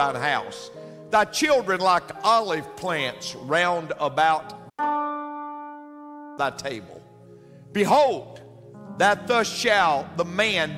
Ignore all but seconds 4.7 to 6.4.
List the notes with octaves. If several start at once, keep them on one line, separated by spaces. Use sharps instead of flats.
D4 D6